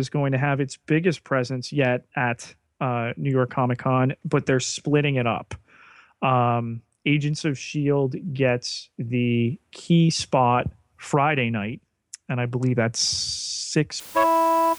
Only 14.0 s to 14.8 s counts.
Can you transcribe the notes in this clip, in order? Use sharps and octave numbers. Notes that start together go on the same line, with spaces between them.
E4 C#5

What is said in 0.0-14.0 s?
is going to have its biggest presence yet at uh, New York Comic Con, but they're splitting it up. Um, Agents of Shield gets the key spot Friday night, and I believe that's six